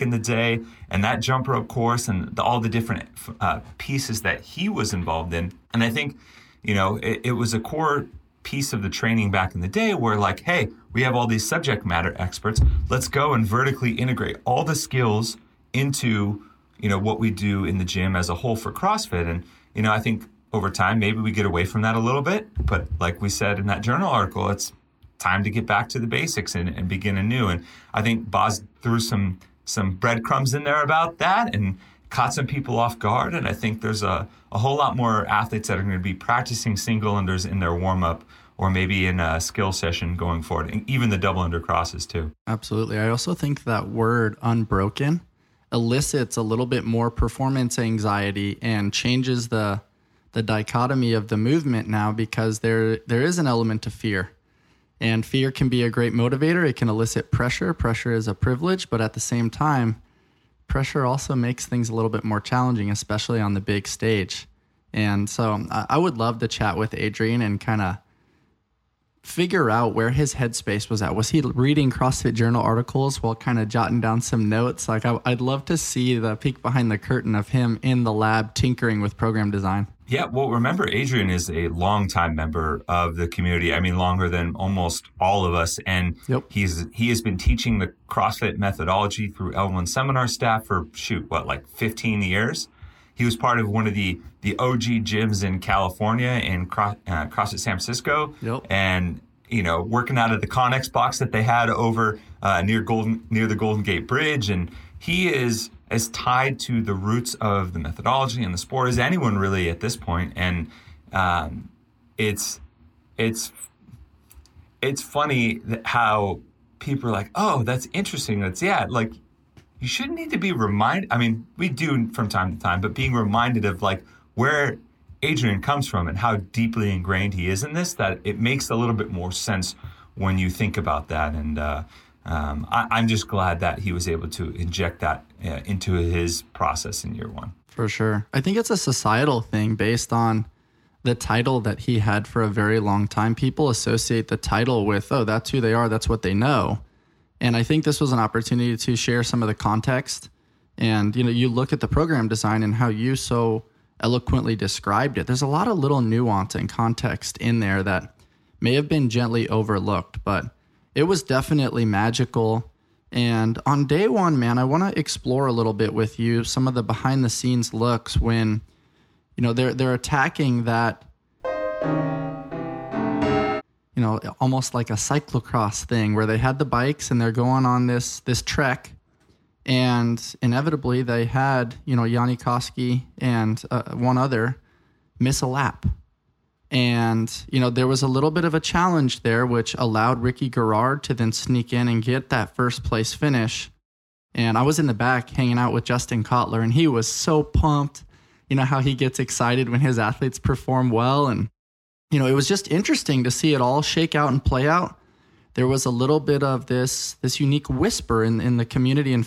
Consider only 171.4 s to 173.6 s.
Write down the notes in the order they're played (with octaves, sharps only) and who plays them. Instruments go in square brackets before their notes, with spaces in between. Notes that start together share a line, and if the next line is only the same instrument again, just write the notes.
[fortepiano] C5 D#5
C3 D#3 C#4
C3 E3
A#1 C3 A3
[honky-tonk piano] C#2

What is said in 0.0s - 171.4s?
in the day, and that jump rope course, and the, all the different uh, pieces that he was involved in. And I think, you know, it, it, was a core piece of the training back in the day where, like, hey, we have all these subject matter experts. Let's go and vertically integrate all the skills into you know what we do in the gym as a whole for CrossFit. And you know, I think over time maybe we get away from that a little bit, but like we said in that journal article, it's time to get back to the basics and, and begin anew. And I think Boz threw some some breadcrumbs in there about that and caught some people off guard. And I think there's a, a whole lot more athletes that are going to be practicing single unders in their warm up or maybe in a skill session going forward, and even the double under crosses too. Absolutely. I also think that word unbroken elicits a little bit more performance anxiety and changes the the dichotomy of the movement now because there there is an element of fear and fear can be a great motivator. It can elicit pressure. Pressure is a privilege, but at the same time, pressure also makes things a little bit more challenging, especially on the big stage. And so I would love to chat with Adrian and kind of figure out where his headspace was at. Was he reading CrossFit Journal articles while kind of jotting down some notes? Like, I, would love to see the peek behind the curtain of him in the lab tinkering with program design. Yeah, well, remember, Adrian is a longtime member of the community. I mean, longer than almost all of us, and yep. he's he has been teaching the CrossFit methodology through L1 seminar staff for shoot what like 15 years. He was part of one of the the OG gyms in California in Cross, uh, CrossFit San Francisco, yep. and you know working out of the Connex box that they had over uh, near Golden near the Golden Gate Bridge, and he is as tied to the roots of the methodology and the sport as anyone really at this point. And um, it's it's it's funny how people are like, "Oh, that's interesting." That's yeah, like you shouldn't need to be reminded. I mean, we do from time to time, but being reminded of like where Adrian comes from and how deeply ingrained he is in this, that it makes a little bit more sense when you think about that. And uh, um, I, am just glad that he was able to inject that uh, into his process in year one. For sure. I think it's a societal thing based on the title that he had for a very long time. People associate the title with, oh, that's who they are, that's what they know. And I think this was an opportunity to share some of the context. And, you know, you look at the program design and how you so eloquently described it. There's a lot of little nuance and context in there that may have been gently overlooked, but it was definitely magical. And on day one, man, I want to explore a little bit with you some of the behind the scenes looks when, you know, they're they're attacking that,